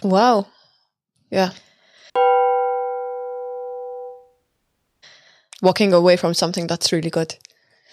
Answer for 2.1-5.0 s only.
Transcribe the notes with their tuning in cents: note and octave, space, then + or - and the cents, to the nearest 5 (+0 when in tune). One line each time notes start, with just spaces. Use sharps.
B4 +0 G5 -5 B5 +0